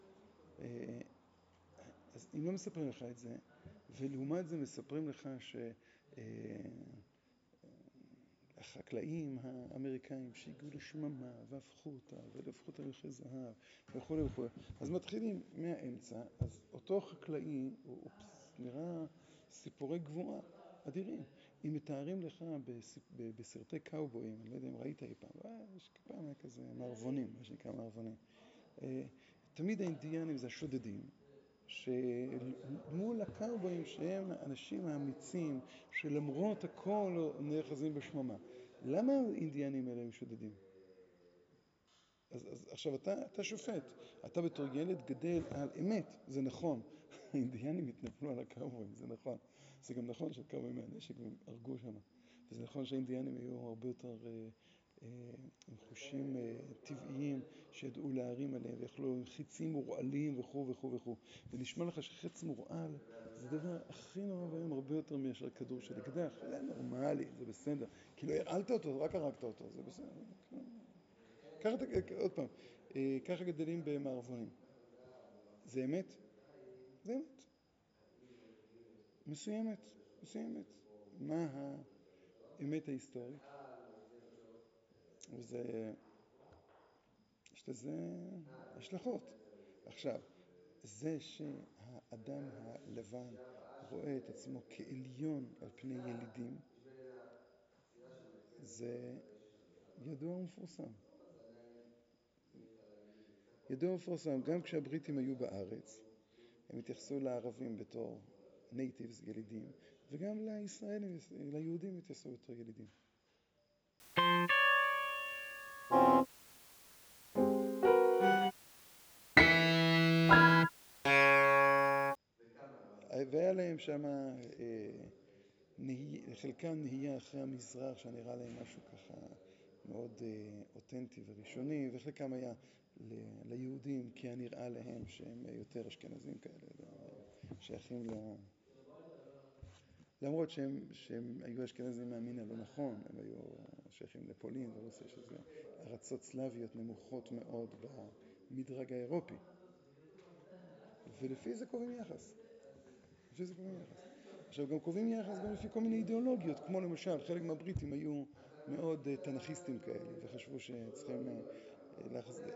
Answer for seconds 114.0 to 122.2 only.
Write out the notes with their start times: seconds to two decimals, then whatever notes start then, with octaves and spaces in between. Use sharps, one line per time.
114.17 F3 C5 C6
114.49 C#5 D5
115.91 E2 B2 C4 C#4 F4
117.35 G#3 C4 G4
117.83 F#4 A#4 B4
118.21 G3 F#5
119.37 E3 E4 B6 C#7
120.29 B5 F6 G#6
121.05 C#3